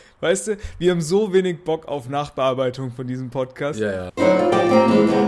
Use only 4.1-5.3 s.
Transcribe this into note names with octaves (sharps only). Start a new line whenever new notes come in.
D3 F#3 D#4 E4 C5
F4
F3 G3 D5 D#5 G5
A#3 C4 G4
E3 G#3
D#2 C3 G#3 B3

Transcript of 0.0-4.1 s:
Weißt du, wir haben so wenig Bock auf Nachbearbeitung von diesem Podcast, Ja, ja.